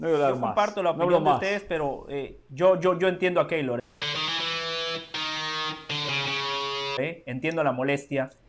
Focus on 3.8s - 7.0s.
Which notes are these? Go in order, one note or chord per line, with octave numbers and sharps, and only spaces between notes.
D3
D#3
E3
E3
D#3
D3
C#3
C#3